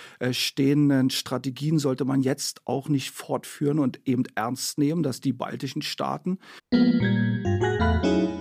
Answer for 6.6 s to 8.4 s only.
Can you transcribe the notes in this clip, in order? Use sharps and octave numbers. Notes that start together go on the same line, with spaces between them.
F3 G#3 A#3 B3
A#2 G3 G#6
G2 F4
A2 F#4 G#4 G#5 F#6 A#6
E2 A3 F5 B5 F#6
F#3 C#4 D#4 E4 G#4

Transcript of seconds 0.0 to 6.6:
äh, stehenden Strategien sollte man jetzt auch nicht fortführen und eben ernst nehmen, dass die baltischen Staaten,